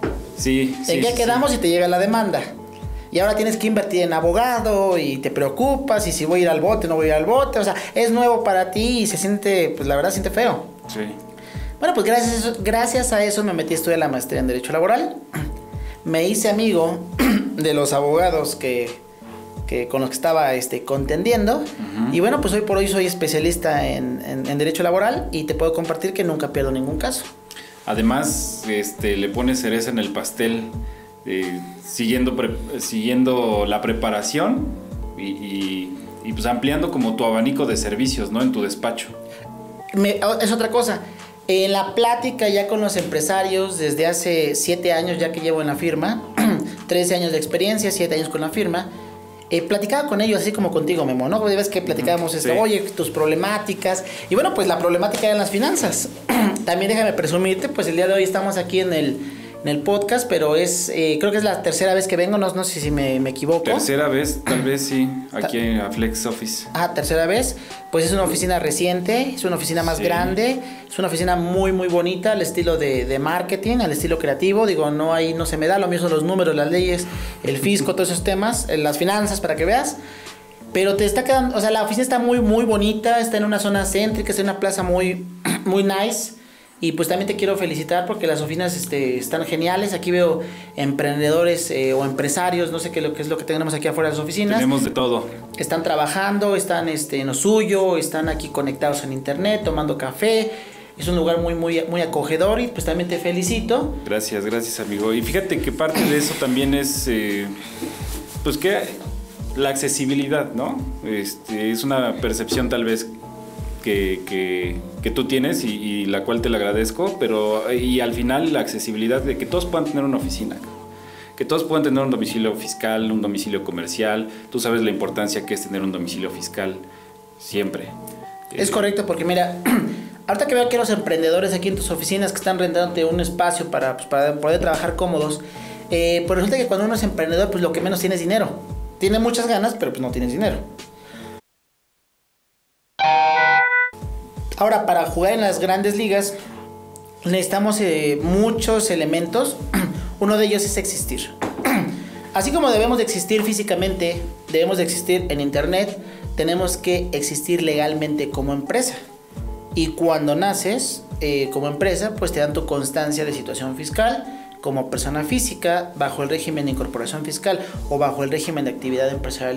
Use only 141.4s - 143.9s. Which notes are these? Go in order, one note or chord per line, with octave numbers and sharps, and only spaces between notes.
G5 A#5
B4
B4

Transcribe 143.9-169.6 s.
Ahora, para jugar en las grandes ligas, necesitamos eh, muchos elementos. Uno de ellos es existir. Así como debemos de existir físicamente, debemos de existir en Internet, tenemos que existir legalmente como empresa. Y cuando naces eh, como empresa, pues te dan tu constancia de situación fiscal como persona física bajo el régimen de incorporación fiscal o bajo el régimen de actividad empresarial